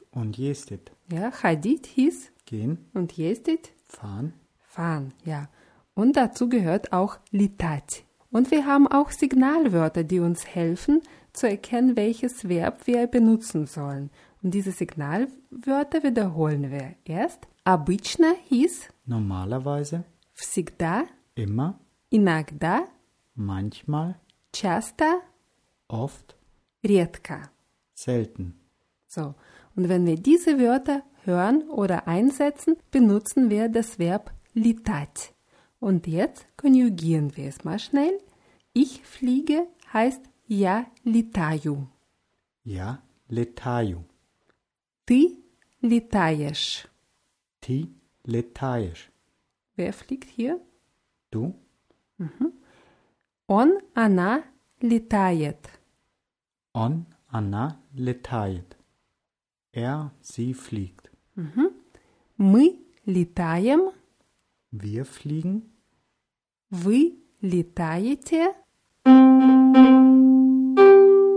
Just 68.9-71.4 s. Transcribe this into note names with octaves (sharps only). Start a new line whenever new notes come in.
C4
C4
C4
G4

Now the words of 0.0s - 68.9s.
und Jestit. Ja, Hadid hieß Gehen, und Jestit fahren, fahren, ja. Und dazu gehört auch litat. Und wir haben auch Signalwörter, die uns helfen zu erkennen, welches Verb wir benutzen sollen. Und diese Signalwörter wiederholen wir. Erst обычно hieß normalerweise, всегда, immer, иногда, manchmal, часто, oft, редко. selten. So. Und wenn wir diese Wörter hören oder einsetzen, benutzen wir das Verb летать. Und jetzt konjugieren wir es mal schnell. Ich fliege heißt я летаю. Ja, letaju. Ты летаешь. Ti letaєш. Wer fliegt hier? Du, Он, она летает. on, Anna letajet. Er, sie fliegt. Мы летаем. Wir fliegen, Вы летаете.